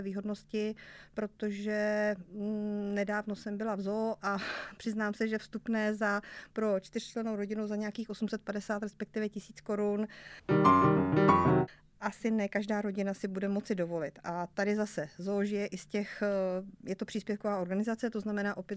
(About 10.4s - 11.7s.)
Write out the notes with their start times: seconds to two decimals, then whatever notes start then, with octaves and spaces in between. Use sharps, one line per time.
10.49 D#3 G3
10.64 F#2 C6 D6
10.81 D#3 G3
10.96 F#2
11.12 D#3 G3
11.28 F2 B5 C#6
11.45 C3 D#3 F#3